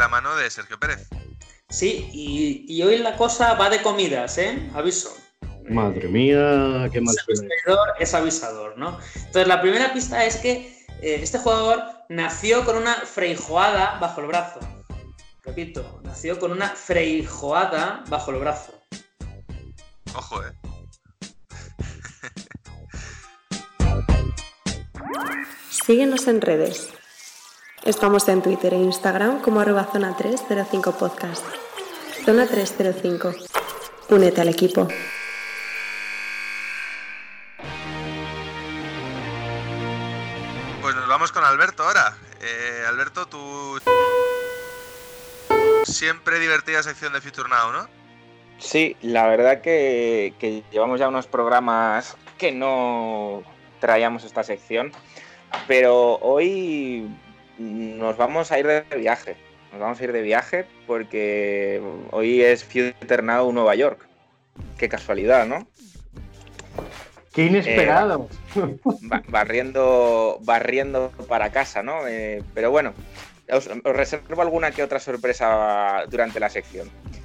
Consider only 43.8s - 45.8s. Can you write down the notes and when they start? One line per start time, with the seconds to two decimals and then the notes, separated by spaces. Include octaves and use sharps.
43.87 B4
45.50 A4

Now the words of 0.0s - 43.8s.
la mano de Sergio Pérez. Sí, y, y hoy la cosa va de comidas, ¿eh? Aviso. Madre mía, qué mal El suena. seguidor es avisador, ¿no? Entonces, la primera pista es que eh, este jugador nació con una freijoada bajo el brazo. Repito, nació con una freijoada bajo el brazo. Ojo, eh. Síguenos en redes. Estamos en Twitter e Instagram como arroba zona 305 podcast. Zona 305. Únete al equipo. Pues nos vamos con Alberto ahora. Eh, Alberto, tu